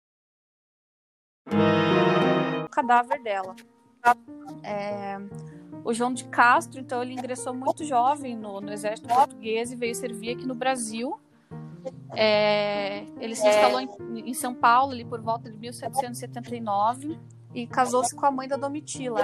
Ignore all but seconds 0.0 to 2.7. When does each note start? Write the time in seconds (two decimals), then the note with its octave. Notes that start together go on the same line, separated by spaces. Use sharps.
1.51 G#2 D#3 E3 D#5
1.91 F#3 F4
2.21 C4